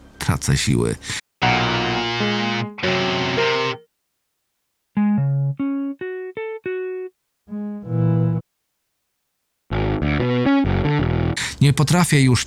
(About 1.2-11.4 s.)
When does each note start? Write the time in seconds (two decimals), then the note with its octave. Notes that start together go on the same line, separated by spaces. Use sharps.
1.42 B1 A#2 F#5 A#5
2.20 G#3 G#4
2.84 F#2 C3 F#3
3.38 C3 A#4
4.97 G#3
5.18 C#3
5.60 C#4
6.01 F#4
6.37 A4
6.66 F#4
7.49 G#3
7.85 A#2 E3
9.71 G#1
10.02 D2
10.20 B2
10.46 C#4
10.65 F#1
10.85 D3
10.99 E1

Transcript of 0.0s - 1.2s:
Tracę siły.